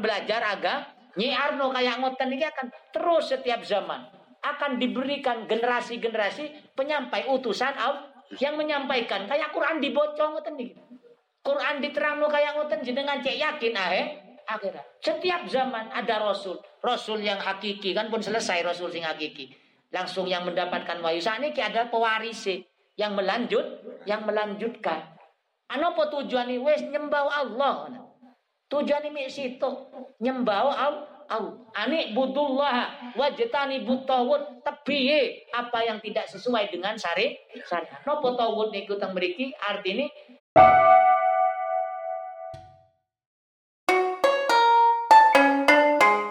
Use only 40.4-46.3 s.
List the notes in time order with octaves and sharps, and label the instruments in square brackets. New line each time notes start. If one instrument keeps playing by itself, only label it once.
[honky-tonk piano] E5 F#5 D6
[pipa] F#4
C#5
A#4
A5
C#4
D4
G#3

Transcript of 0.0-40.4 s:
belajar aga Nyi Arno kayak ngoten ini akan terus setiap zaman akan diberikan generasi-generasi penyampai utusan yang menyampaikan kayak Quran dibocong ngoten niki. Quran diterangno kayak ngoten jenengan cek yakin ahe akhirat. Setiap zaman ada rasul, rasul yang hakiki kan pun selesai rasul sing hakiki. Langsung yang mendapatkan wahyu. Ini ada pewaris yang melanjut, yang melanjutkan. Ano apa tujuan ini? Wes nyembah Allah. Tujuan ini situ nyembah Allah. Ani budullah wajtani butawud tebiye apa yang tidak sesuai dengan syari syariat. Nopo tawud niku teng mriki artine